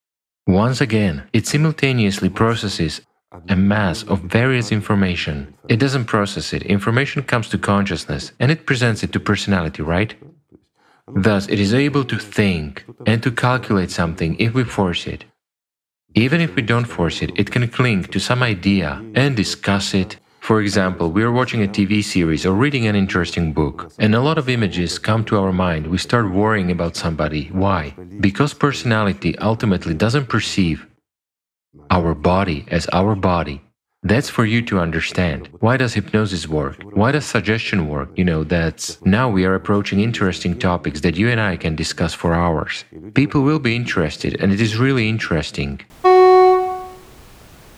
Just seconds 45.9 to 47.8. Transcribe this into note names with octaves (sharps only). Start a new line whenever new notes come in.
F#4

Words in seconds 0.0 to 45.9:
once again, it simultaneously processes a mass of various information. It doesn't process it. Information comes to consciousness and it presents it to personality, right? Thus, it is able to think and to calculate something if we force it. Even if we don't force it, it can cling to some idea and discuss it. For example, we are watching a TV series or reading an interesting book, and a lot of images come to our mind. We start worrying about somebody. Why? Because personality ultimately doesn't perceive our body as our body. That's for you to understand. Why does hypnosis work? Why does suggestion work? You know, that's now we are approaching interesting topics that you and I can discuss for hours. People will be interested, and it is really interesting.